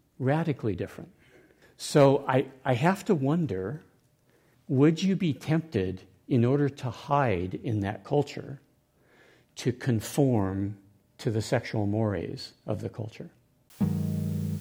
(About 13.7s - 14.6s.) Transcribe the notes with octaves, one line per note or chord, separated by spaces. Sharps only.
G2 D#3 F#3 G#3